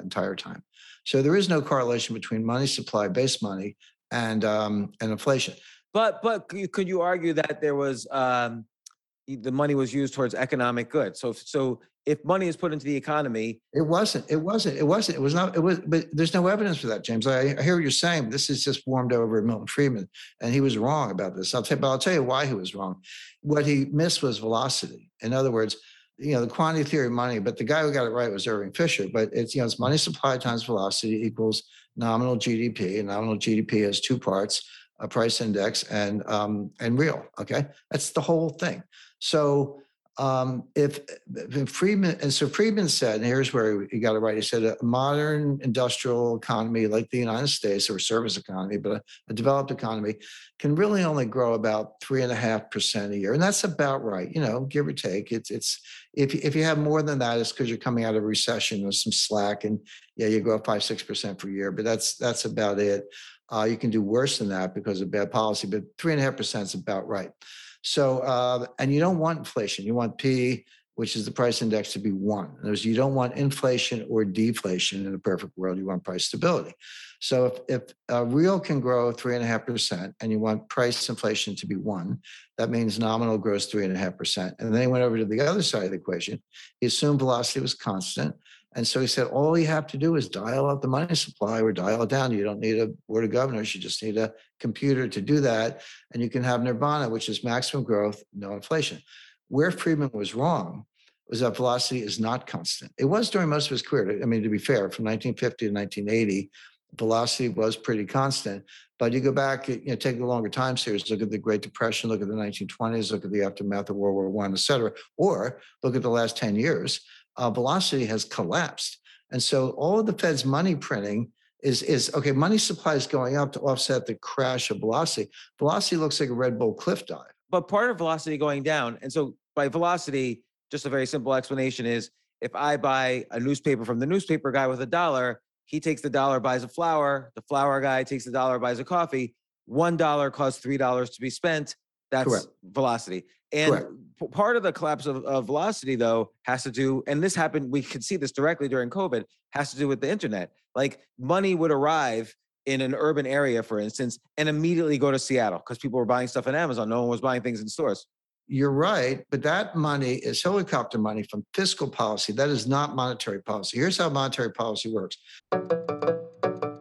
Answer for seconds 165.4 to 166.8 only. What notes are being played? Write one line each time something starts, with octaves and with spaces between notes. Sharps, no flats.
D3 F#3
E3
D3
D3
E3
D3 F#3
D3